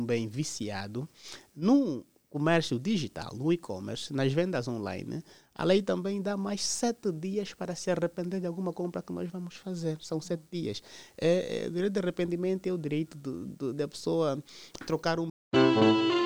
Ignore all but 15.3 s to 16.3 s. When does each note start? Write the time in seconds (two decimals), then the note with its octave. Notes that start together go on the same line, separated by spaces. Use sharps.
15.54 C3 E4
15.75 A2
15.82 E4
16.10 F4